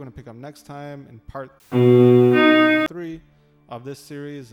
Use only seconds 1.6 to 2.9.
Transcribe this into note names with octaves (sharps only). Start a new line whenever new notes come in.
B2
D#4